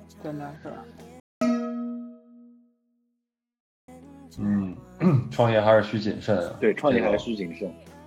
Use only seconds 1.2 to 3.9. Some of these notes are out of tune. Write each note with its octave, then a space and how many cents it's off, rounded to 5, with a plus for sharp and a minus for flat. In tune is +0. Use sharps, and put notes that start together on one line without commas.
A#3 +40 D#5 +35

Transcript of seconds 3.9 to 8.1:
嗯，创业还是需谨慎啊。对，创业还是需谨慎，